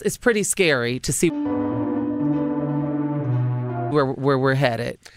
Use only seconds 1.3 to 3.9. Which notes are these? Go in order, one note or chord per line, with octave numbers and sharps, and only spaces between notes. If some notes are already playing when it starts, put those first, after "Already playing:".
Already playing: D4
G#2 B3
D#4
A#2 D4
B3
D4
D#4
D3 D4
B3
D4
D#4
D4
D#4
B2
F4